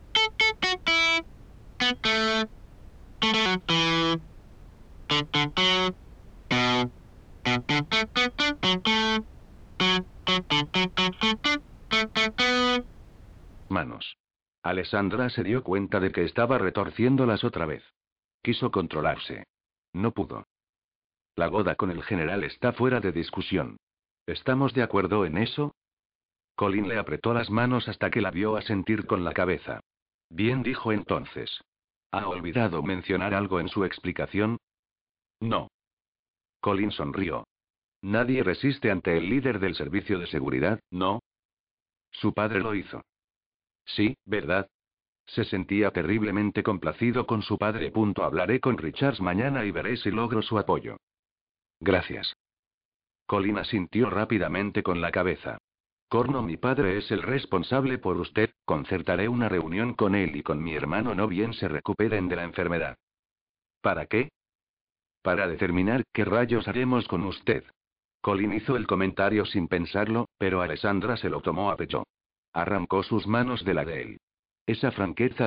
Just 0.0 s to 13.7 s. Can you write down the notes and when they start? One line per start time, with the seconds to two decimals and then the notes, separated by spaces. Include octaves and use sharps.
0.16 A4
0.41 A4
0.64 F#4
0.88 E4
1.81 B3
2.05 A3
3.23 A3
3.34 A3
3.46 F#3
3.70 E3
5.11 D3
5.35 D3
5.58 F#3
6.52 B2
7.46 B2
7.70 D3
7.93 A3
8.17 B3
8.40 D4
8.64 F#3
8.87 A3
9.81 F#3
10.28 F#3
10.51 D3
10.75 F#3
10.98 F#3
11.23 A3
11.45 D4
11.93 A3
12.17 A3
12.39 B3